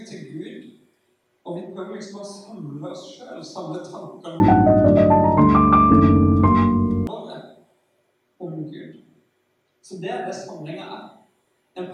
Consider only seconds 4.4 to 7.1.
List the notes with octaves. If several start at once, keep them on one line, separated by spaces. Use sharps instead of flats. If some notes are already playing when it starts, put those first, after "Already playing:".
Already playing: A1 G2 F#3 C4 D#4 A5
F#5
D#5
G2 D3 F#3 A3 D5
D#5
A5
A#5
D2 D3 G3 C6
D6
D6
F#1 F#2 D#3 A3 D4
G2 F#3 A#3 C6